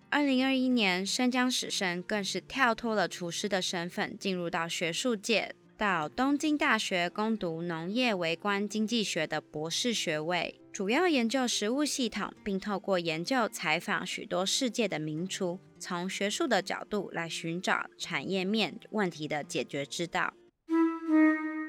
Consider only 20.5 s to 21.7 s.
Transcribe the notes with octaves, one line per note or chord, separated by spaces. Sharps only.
E4
D#4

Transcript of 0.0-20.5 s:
二零二一年，生姜史生更是跳脱了厨师的身份，进入到学术界，到东京大学攻读农业微观经济学的博士学位，主要研究食物系统，并透过研究采访许多世界的名厨，从学术的角度来寻找产业面问题的解决之道。